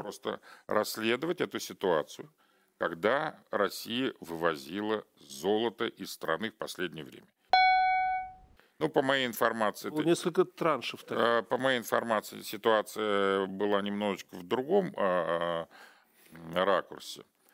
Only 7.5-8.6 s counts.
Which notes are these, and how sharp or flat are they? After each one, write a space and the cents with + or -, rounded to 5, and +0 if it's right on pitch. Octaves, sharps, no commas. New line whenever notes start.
F#5 +20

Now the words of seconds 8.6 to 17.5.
Ну, по моей информации, было это- несколько траншев. так. По моей информации, ситуация была немножечко в другом а, а, ракурсе.